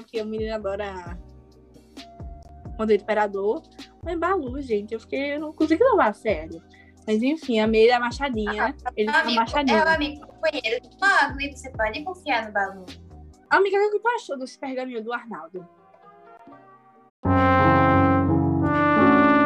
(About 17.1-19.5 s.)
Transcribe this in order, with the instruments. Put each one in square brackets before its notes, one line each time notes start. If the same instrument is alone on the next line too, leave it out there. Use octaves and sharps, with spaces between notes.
[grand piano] F#2 [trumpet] C4
[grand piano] C#3 E3
F#2
C#3 E3
[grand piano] E3 [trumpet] D4
[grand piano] A3 C#4 F#4